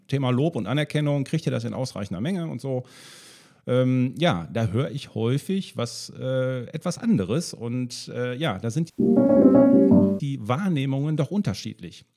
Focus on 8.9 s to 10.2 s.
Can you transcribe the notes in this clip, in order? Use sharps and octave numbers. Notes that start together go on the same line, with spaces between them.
B2 G3 A#3
B2 C#4
C#4
G3 B3
C4
B2 C#4
G3 B3
G2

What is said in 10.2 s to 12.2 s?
die Wahrnehmungen doch unterschiedlich.